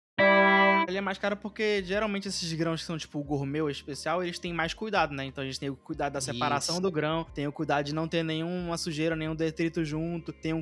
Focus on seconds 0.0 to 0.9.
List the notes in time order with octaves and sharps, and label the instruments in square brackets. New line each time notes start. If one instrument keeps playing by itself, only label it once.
[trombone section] G3 [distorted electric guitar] E4 [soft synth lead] D5